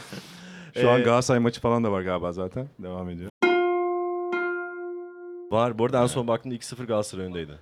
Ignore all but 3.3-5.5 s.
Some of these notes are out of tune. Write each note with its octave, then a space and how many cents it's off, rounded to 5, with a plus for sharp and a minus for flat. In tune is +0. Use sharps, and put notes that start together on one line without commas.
F4 +20
F4 +10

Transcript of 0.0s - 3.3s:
Şu an Ee, Galatasaray maçı falan da var galiba zaten. Devam ediyor.